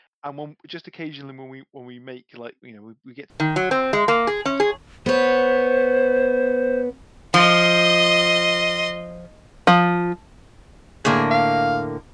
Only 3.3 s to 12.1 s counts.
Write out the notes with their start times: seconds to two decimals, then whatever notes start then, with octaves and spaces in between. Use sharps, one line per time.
3.40 D#3
3.56 F#3
3.71 C4
3.93 G#3
4.08 A#3
4.27 G#4
4.46 C#4
4.60 G#4
5.06 B3 C5 C#5
7.34 F3 D#5 C6
9.67 F3
11.05 A2 D3 A#3 G#4
11.31 F5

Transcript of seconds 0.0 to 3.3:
And when just occasionally when we when we make like you know we, we get